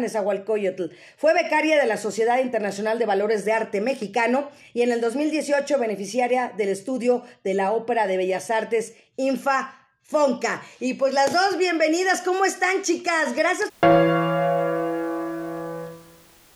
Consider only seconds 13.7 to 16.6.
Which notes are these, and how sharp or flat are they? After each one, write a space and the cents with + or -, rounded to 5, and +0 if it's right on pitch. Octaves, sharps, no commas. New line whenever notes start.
E3 +10 C#5 +0 F5 -10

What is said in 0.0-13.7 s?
Nezahualcóyotl. Fue becaria de la Sociedad Internacional de Valores de Arte Mexicano y en el 2018 beneficiaria del estudio de la Ópera de Bellas Artes Infa Fonca. Y pues las dos bienvenidas, ¿cómo están chicas? Gracias